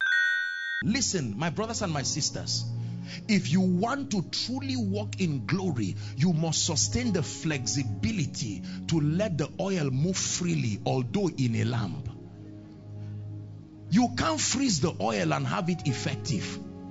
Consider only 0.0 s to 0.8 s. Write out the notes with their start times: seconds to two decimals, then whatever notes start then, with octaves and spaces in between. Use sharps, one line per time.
0.01 G6
0.06 F#6
0.12 A#6